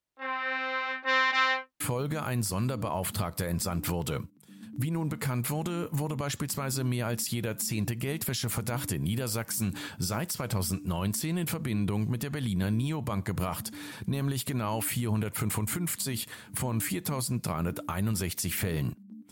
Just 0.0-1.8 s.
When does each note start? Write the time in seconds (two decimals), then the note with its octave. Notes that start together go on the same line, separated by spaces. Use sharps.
0.19 C4
1.03 C4
1.31 C4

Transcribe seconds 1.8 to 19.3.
Folge ein Sonderbeauftragter entsandt wurde. Wie nun bekannt wurde, wurde beispielsweise mehr als jeder zehnte Geldwäscheverdacht in Niedersachsen seit 2019 in Verbindung mit der Berliner Neobank gebracht, nämlich genau 455 von 4361 Fällen.